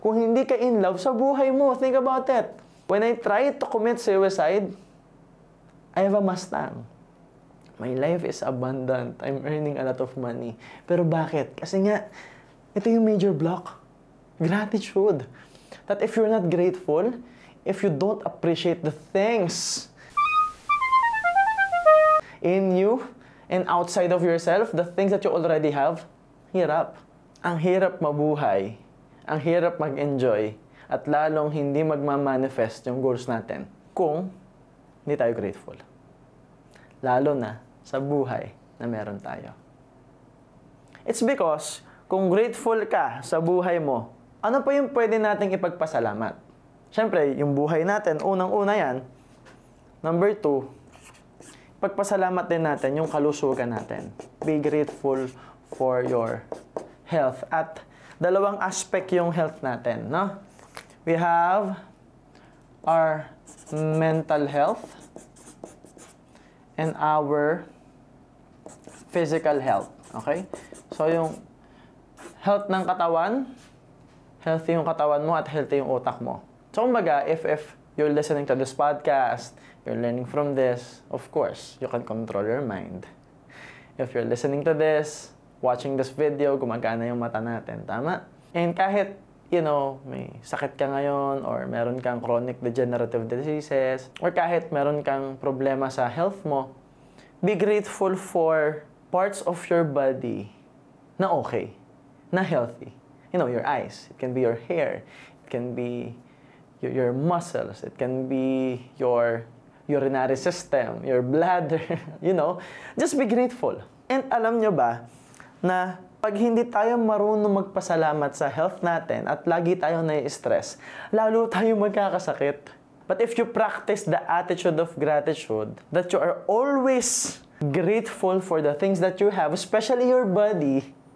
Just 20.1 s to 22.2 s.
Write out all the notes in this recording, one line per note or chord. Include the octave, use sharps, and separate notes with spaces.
D6
D#6
D6
C6
C6
A#5
A5
F5
G5
A5
G5
F5
D#5